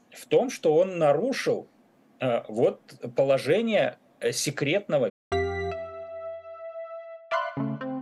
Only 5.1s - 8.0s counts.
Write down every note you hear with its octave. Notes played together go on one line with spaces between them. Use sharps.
F2 G4 F5 B6
E5
D5 E5 F5 B5 C6 F#6
C#3 A3
C4